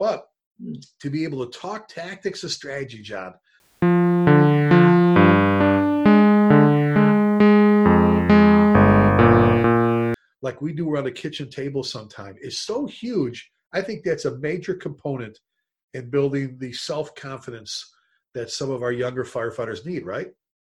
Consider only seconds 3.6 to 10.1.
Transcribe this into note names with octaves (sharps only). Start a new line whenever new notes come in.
F3
D3
F3
G2
D4
G#3
D3
G#3
G#3
F2
G#3
G1
A#2
A#2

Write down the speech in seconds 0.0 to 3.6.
But hmm. to be able to talk tactics and strategy, John,